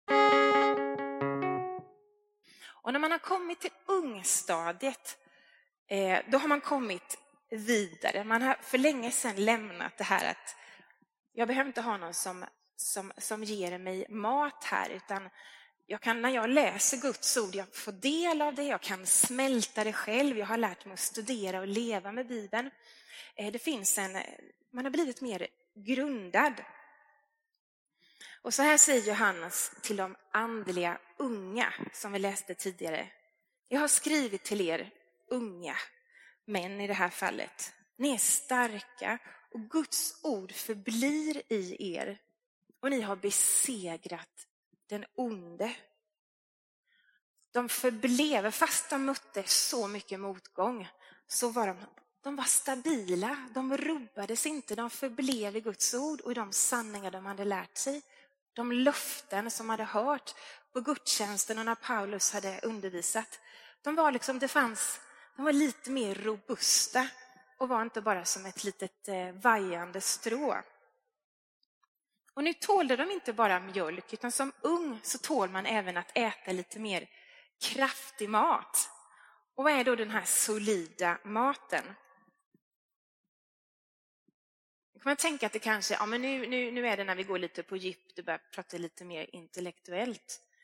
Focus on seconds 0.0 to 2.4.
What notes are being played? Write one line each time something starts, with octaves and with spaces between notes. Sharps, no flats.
C#4 G#4
C#4
C#4
C#4
C#4
C#3
F#4